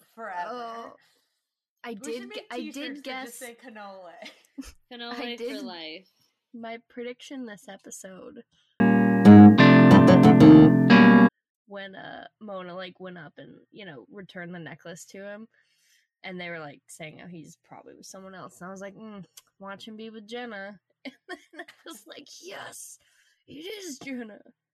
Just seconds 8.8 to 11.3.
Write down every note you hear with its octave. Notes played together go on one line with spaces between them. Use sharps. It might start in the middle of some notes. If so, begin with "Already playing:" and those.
Already playing: A#2 G3 A#3 C#4
G#2 G#3
C3 F3 A3 D4
G2 G3
F#2 F#3
D2 D3
D#2 D#3
B1 B2 G3 A#3 C#4